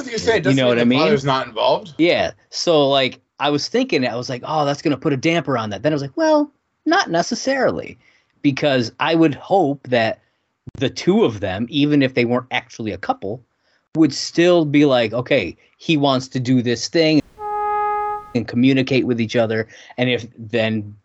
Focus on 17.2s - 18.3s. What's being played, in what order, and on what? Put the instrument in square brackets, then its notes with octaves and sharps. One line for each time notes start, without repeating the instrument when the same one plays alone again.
[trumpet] G#4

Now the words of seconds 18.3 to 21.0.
and communicate with each other and if then